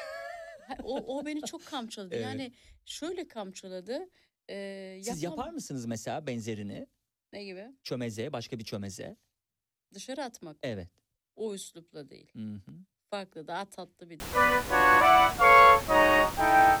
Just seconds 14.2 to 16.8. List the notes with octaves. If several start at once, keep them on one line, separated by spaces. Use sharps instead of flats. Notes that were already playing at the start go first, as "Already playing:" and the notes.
B3 B4 D5
D4 F4 F#4 B4 C#5
E4 D5 F#5
A4 B4 C#5 F5 C#6
G#3 D#4 F#4 C#5 D#5 A#5
D#4 E4 A4 G5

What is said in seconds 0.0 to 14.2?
ha, o, o beni çok kamçıladı. Evet. Yani şöyle kamçıladı. E, Siz yapam- yapar mısınız mesela benzerini? Ne gibi? Çömeze, başka bir çömeze. Dışarı atmak. Evet. O üslupla değil. Hı hı. Farklı, daha tatlı bir